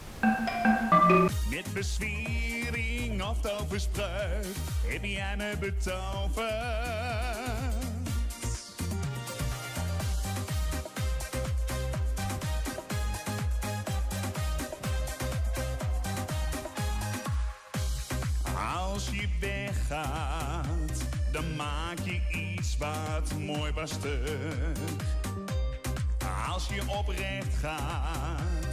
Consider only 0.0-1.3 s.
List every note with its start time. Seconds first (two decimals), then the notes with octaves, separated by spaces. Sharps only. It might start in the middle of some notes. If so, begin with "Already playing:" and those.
0.23 A3
0.47 F5
0.65 A3
0.92 F3
1.10 F#4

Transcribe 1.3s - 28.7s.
Met bezwiering of toverspreuk heb jij me betoverd. Als je weggaat, dan maak je iets wat mooi was. Als je oprecht gaat,